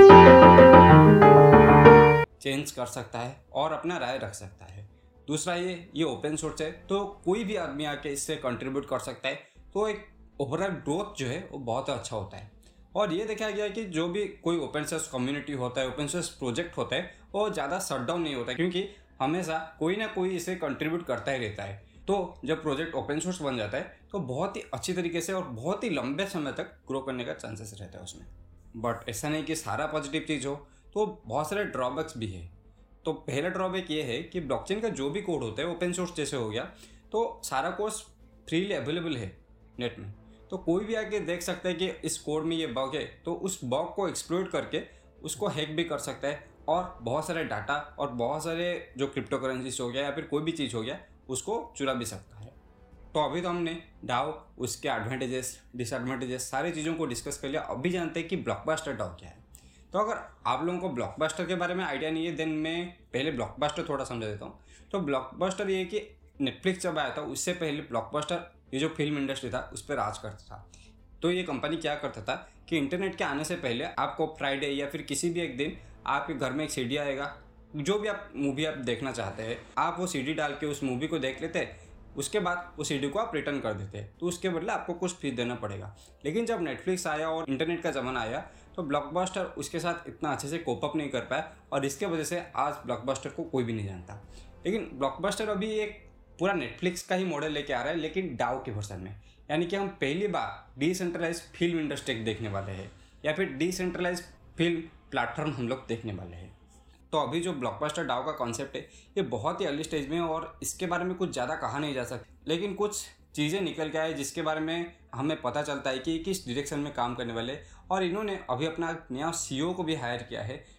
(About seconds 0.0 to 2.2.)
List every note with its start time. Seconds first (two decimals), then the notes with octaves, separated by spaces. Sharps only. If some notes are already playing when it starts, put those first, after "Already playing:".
Already playing: G4
0.09 F2
0.26 C4
0.42 F2
0.58 C4
0.73 F2
0.89 D#3
1.05 G#3
1.22 D3 G#4
1.36 D3
1.52 D2
1.68 D3
1.84 D2 A#4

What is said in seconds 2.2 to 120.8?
चेंज कर सकता है और अपना राय रख सकता है। दूसरा ये ये ओपन सोर्स है तो कोई भी आदमी आके इससे कंट्रीब्यूट कर सकता है। तो एक ओवरऑल ग्रोथ जो है, वो बहुत अच्छा होता है। और ये देखा गया है कि जो भी कोई ओपन सोर्स कम्युनिटी होता है ओपन सोर्स प्रोजेक्ट होता है, वो ज़्यादा शट डाउन नहीं होता क्योंकि हमेशा कोई ना कोई इसे कंट्रीब्यूट करता ही रहता है। तो जब प्रोजेक्ट ओपन सोर्स बन जाता है तो बहुत ही अच्छी तरीके से और बहुत ही लंबे समय तक ग्रो करने का चांसेस रहता है उसमें। बट ऐसा नहीं कि सारा पॉजिटिव चीज़ हो तो बहुत सारे ड्रॉबैक्स भी है। तो पहला ड्रॉबैक ये है कि ब्लॉकचेन का जो भी कोड होता है ओपन सोर्स जैसे हो गया तो सारा कोर्स फ्रीली अवेलेबल है नेट में। तो कोई भी आके देख सकता है कि इस कोड में ये बग है तो उस बग को एक्सप्लोर करके उसको हैक भी कर सकता है। और बहुत सारे डाटा और बहुत सारे जो क्रिप्टो करेंसीज हो गया या फिर कोई भी चीज़ हो गया उसको चुरा भी सकता है। तो अभी तो हमने डाउ उसके एडवांटेजेस डिसएडवांटेजेस सारी चीज़ों को डिस्कस कर लिया। अभी जानते हैं कि ब्लॉकबस्टर डाउ क्या है। तो अगर आप लोगों को ब्लॉकबस्टर के बारे में आइडिया नहीं है देन मैं पहले ब्लॉकबस्टर थोड़ा समझा देता हूँ। तो ब्लॉकबस्टर ये कि नेटफ्लिक्स जब आया था, उससे पहले ब्लॉकबस्टर ये जो फ़िल्म इंडस्ट्री था, उस पर राज करता था। तो ये कंपनी क्या करता था कि इंटरनेट के आने से पहले आपको फ्राइडे या फिर किसी भी एक दिन आपके घर में एक सी आएगा जो भी आप मूवी आप देखना चाहते हैं, आप वो सीडी डाल के उस मूवी को देख लेते, उसके बाद उस सीडी को आप रिटर्न कर देते तो उसके बदले आपको कुछ फ़ीस देना पड़ेगा। लेकिन जब नेटफ्लिक्स आया और इंटरनेट का ज़माना आया तो ब्लॉकबस्टर उसके साथ इतना अच्छे से कोपअप नहीं कर पाया और इसके वजह से आज ब्लॉकबस्टर को कोई भी नहीं जानता। लेकिन ब्लॉकबस्टर अभी एक पूरा नेटफ्लिक्स का ही मॉडल लेके आ रहा है, लेकिन डाउ के वर्सन में। यानी कि हम पहली बार डिसेंट्रलाइज फ़िल्म इंडस्ट्री देखने वाले हैं, या फिर डिसेंट्रलाइज फ़िल्म प्लेटफॉर्म हम लोग देखने वाले हैं। तो अभी जो ब्लॉकबस्टर डाउ का कॉन्सेप्ट है, ये बहुत ही अर्ली स्टेज में है और इसके बारे में कुछ ज़्यादा कहा नहीं जा सकता। लेकिन कुछ चीज़ें निकल के आए जिसके बारे में हमें पता चलता है कि किस डायरेक्शन में काम करने वाले और इन्होंने अभी अपना नया सी को भी हायर किया है,